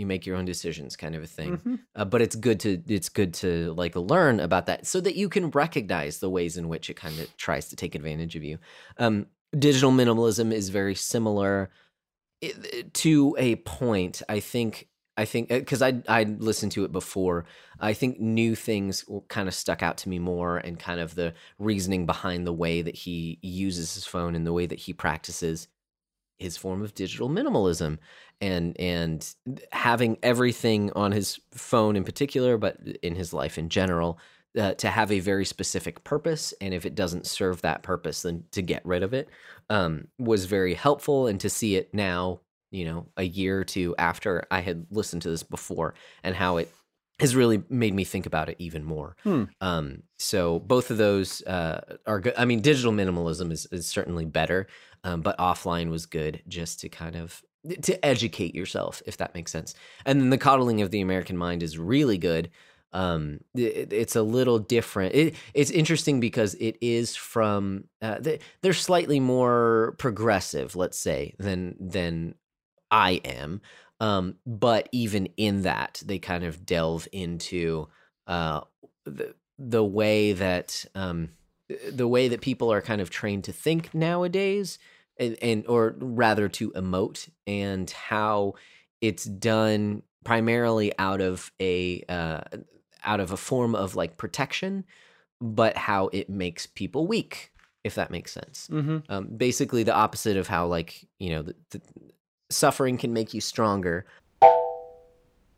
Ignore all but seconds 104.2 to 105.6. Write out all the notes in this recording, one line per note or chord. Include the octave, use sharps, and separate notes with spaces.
B4 E5 F#5 G5 A5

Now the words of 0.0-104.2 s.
You make your own decisions, kind of a thing Mhm. uh, but it's good to it's good to like learn about that so that you can recognize the ways in which it kind of tries to take advantage of you um, digital minimalism is very similar to a point i think i think because i i listened to it before i think new things kind of stuck out to me more and kind of the reasoning behind the way that he uses his phone and the way that he practices his form of digital minimalism and and having everything on his phone in particular but in his life in general uh, to have a very specific purpose. And if it doesn't serve that purpose then to get rid of it um, was very helpful. And to see it now you know a year or two after i had listened to this before and how it has really made me think about it even more. Hmm. um, so both of those uh, are good. I mean digital minimalism is, is certainly better um, but offline was good just to kind of to educate yourself if that makes sense. And then the coddling of the american mind is really good. Um, it, it's a little different. It, it's interesting because it is from uh, they, they're slightly more progressive let's say than than i am um, but even in that they kind of delve into uh, the, the way that um, the way that people are kind of trained to think nowadays and, and or rather to emote and how it's done primarily out of a uh, out of a form of like protection, but how it makes people weak, if that makes sense. Mm-hmm. Um, basically, the opposite of how like you know the, the suffering can make you stronger.